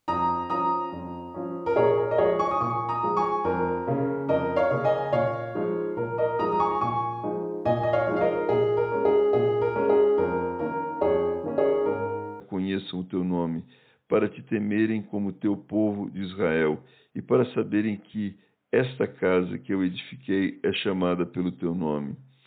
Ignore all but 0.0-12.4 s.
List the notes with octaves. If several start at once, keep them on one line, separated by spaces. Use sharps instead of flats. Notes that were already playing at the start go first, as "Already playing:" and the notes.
F2 A#5 D#6
F3 C#4 A#5 D#6
F2
F3 C#4
A#4
A#2 G#4 C#5
A#4
D#5
F3 G#3 G#4 C#5
G#5 C#6
D#6
A#2 G#5 C#6
A#5 D#6
F3 G#3
G#5 C#6
F2 A#4
C#3 A#3 C#4
F2 A#4 D#5
C#5 F5
C#3 A#3 C#4
D#5 G#5
A#2 C#5 F5
F3 G#3 D#4
A#2 A#4
A#4 D#5
F3 G#3 D#4 A#5 D#6
D#6
G#5 C#6
A#2 G#5 C#6
F3 G#3 D#4
A#2 D#5 G#5
D#5
C#5 F5
F3 G#3 D#4
F5
A#4 D#5
A#2 G#4
A#4
G#3 C#4
G#4
A#2 G#4
A#4
G#3 C#4
G#4
F2 A#4
D#3 A#3 C#4 A#4
F2 G#4 C#5
D#3 A#3 C#4
G#4 C#5
G#2 A#4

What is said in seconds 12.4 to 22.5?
conheçam o teu nome, para te temerem como teu povo de Israel, e para saberem que esta casa que eu edifiquei é chamada pelo teu nome.